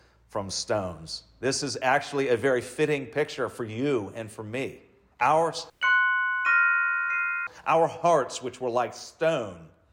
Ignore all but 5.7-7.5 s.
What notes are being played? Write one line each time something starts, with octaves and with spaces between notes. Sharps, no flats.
C6 F#6 C#7 F#7
C#6 F6 A#6 D#7
F6 C7 D#7